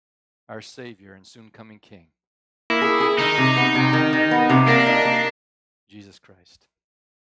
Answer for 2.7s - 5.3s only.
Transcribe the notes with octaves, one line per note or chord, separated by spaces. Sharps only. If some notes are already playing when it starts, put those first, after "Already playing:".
Already playing: A#3 E4
G#4
G#4
D#3 D#4
C3
B3
C3
D#3
D#3
B3
C3
A#3 D4
D#4
A#3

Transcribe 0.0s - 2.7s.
our Savior and soon coming King,